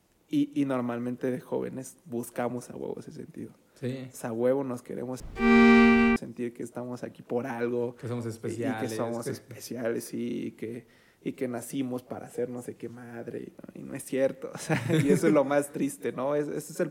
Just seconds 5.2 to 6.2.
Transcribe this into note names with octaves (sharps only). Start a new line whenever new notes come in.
A#3 G4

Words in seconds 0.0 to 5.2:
y, y normalmente de jóvenes buscamos a huevo ese sentido. Sí. O sea, a huevo nos queremos